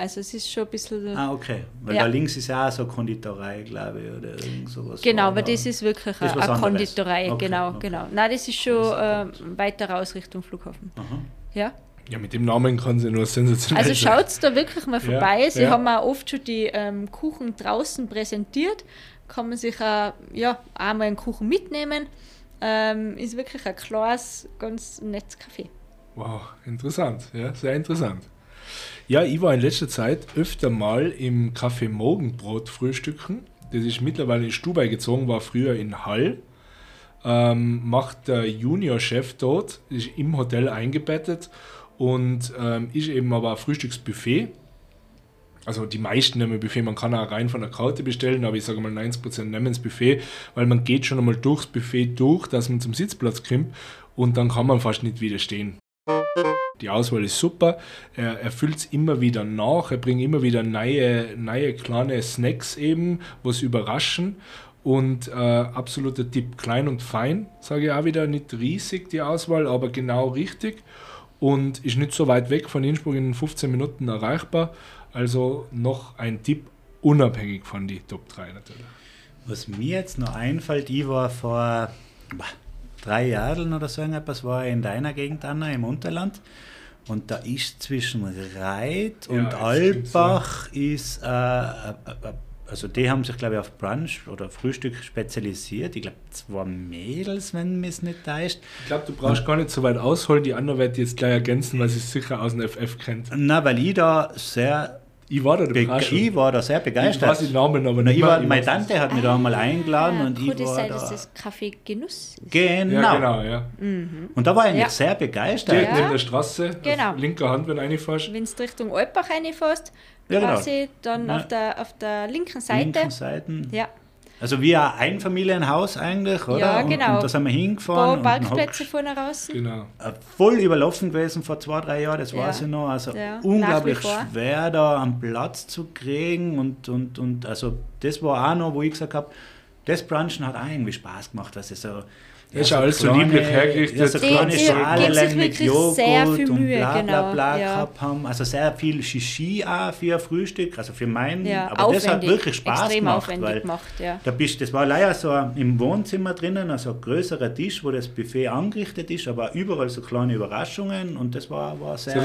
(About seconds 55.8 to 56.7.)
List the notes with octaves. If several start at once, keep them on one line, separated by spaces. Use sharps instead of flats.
D#3 D5
F3
D#3 C5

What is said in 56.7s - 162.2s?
Die Auswahl ist super, er, er füllt es immer wieder nach, er bringt immer wieder neue, neue kleine Snacks eben, was überraschen und äh, absoluter Tipp, klein und fein, sage ich auch wieder, nicht riesig die Auswahl, aber genau richtig und ist nicht so weit weg von Innsbruck in 15 Minuten erreichbar. Also noch ein Tipp, unabhängig von die Top 3 natürlich. Was mir jetzt noch einfällt, ich war vor drei Jahren oder so irgendetwas war in deiner Gegend, Anna, im Unterland. Und da ist zwischen Reit und ja, Albach ist äh, ein also die haben sich, glaube ich, auf Brunch oder Frühstück spezialisiert. Ich glaube, zwei Mädels, wenn mich es nicht täuscht. Ich glaube, du brauchst gar nicht so weit ausholen. Die andere wird jetzt gleich ergänzen, weil sie es sicher aus dem FF kennt. Na, weil ich da sehr Ich war da Be überrascht. ich war da sehr Ich begeistert. weiß den Namen aber nicht ich war, meine Tante hat mich da einmal eingeladen und ich war sein, da. dass das Kaffee Genuss ist. Genau. Ja, genau, ja. Und da war ich Ja. sehr begeistert. Direkt Ja. neben der Straße, Genau. auf linker Hand, wenn du reinfährst. Wenn du Richtung Alpbach reinfährst, Ja, genau. quasi dann Ja. auf, der, auf der linken Seite. Linken Seiten. Ja, Also wie ein Einfamilienhaus eigentlich, oder? Ja, Und- genau. Und, da sind wir ein hingefahren. paar und Parkplätze vorne raus. Genau. äh, voll überlaufen gewesen vor zwei, drei Jahren, das Ja. weiß ich noch. Also Ja, unglaublich schwer da am Platz zu kriegen und, und, und also das war auch noch, wo ich gesagt habe, das Brunchen hat auch irgendwie Spaß gemacht, was es so ist ja alles so lieblich hergerichtet. Ja, so kleine die Schalen mit Joghurt sehr viel und Mühe, bla bla genau, bla ja. gehabt haben. Also sehr viel Shishi auch für Frühstück, also für meinen. Ja, aber das hat aufwendig, wirklich Spaß extrem gemacht. aufwendig weil gemacht, ja. da bist, das war leider so im Wohnzimmer drinnen, also ein größerer Tisch, wo das Buffet angerichtet ist, aber überall so kleine Überraschungen und das war, war sehr, So ein